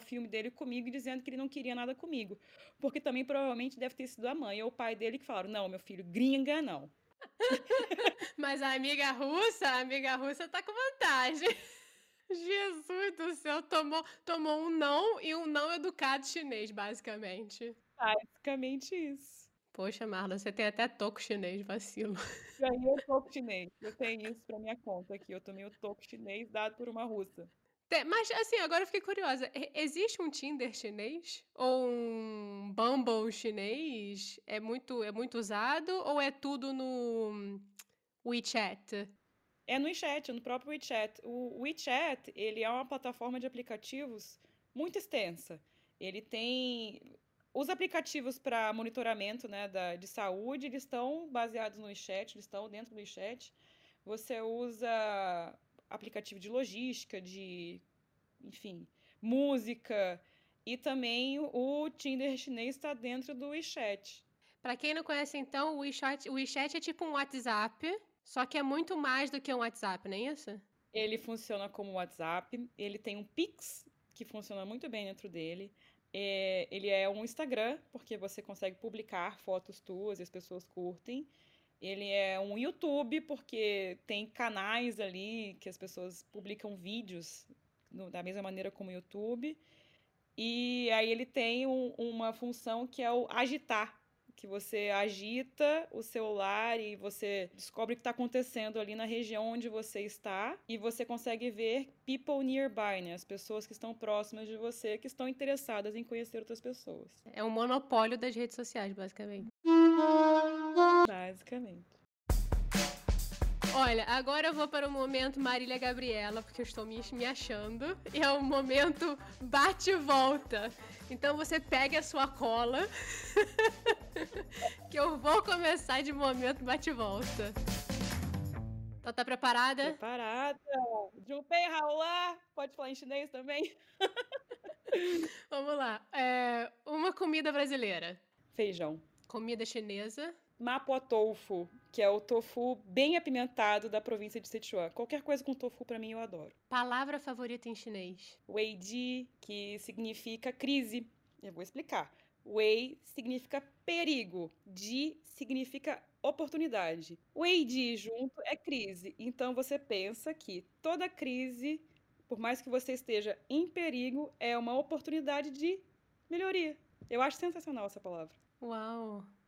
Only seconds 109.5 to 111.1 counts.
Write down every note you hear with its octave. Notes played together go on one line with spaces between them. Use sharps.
E4
D#4
F4